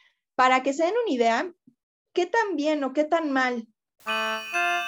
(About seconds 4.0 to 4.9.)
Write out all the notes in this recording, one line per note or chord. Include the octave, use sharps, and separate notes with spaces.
A3 D6 D#7 F#7
F4 G6 E7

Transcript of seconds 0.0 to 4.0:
Para que se den una idea, qué tan bien o qué tan mal